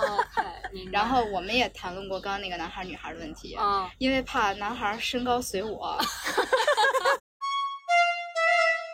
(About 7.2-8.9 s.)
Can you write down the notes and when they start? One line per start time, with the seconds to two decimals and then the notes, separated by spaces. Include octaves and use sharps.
7.42 C#6
7.88 F5
8.35 E5
8.47 F5
8.59 E5